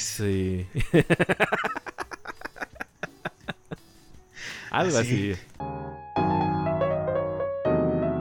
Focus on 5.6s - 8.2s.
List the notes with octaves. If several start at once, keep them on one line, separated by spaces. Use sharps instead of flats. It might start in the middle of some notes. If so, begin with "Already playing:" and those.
Already playing: D#2 C#3 G#3 G#5
G#1 F#2 D#3 F#3 G#5
A5
G#5
E5
C#5
D#5
C5
C#5
C#5
E2 C3 D#3 F#3 A3 D#5
E5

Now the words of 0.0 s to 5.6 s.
Sí. algo así.